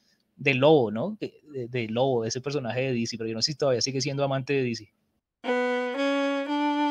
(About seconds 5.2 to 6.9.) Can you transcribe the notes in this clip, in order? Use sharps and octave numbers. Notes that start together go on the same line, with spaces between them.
B3
C#4
D4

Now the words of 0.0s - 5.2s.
de Lobo, ¿no? De, de, de Lobo, de ese personaje de DC, pero yo no sé si todavía sigue siendo amante de DC.